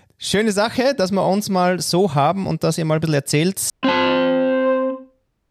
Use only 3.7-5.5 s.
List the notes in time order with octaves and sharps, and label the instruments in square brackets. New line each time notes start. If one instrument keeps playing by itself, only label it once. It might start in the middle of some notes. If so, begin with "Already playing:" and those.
[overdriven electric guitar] C4 A5 [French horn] C5